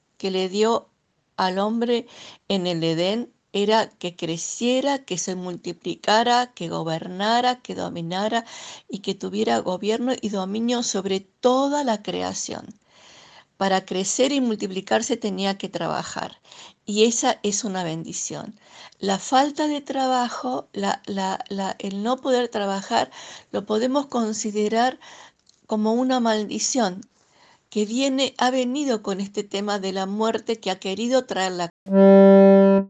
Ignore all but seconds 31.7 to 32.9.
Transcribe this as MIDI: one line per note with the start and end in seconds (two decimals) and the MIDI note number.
31.89 32.78 55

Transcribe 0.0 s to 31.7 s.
que le dio al hombre en el Edén era que creciera, que se multiplicara, que gobernara, que dominara y que tuviera gobierno y dominio sobre toda la creación. Para crecer y multiplicarse tenía que trabajar y esa es una bendición. La falta de trabajo, el no poder trabajar, lo podemos considerar como una maldición que viene, ha venido con este tema de la muerte que ha querido traer la